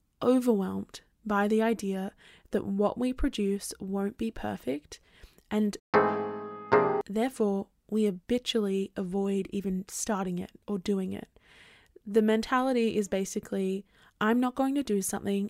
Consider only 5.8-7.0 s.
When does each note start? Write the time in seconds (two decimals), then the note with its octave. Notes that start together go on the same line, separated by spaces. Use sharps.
5.94 G#2 E3 A3 C4 G#4
6.72 C3 F3 A#3 D4 G#4
6.83 G4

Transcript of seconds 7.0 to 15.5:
therefore we habitually avoid even starting it or doing it. The mentality is basically I'm not going to do something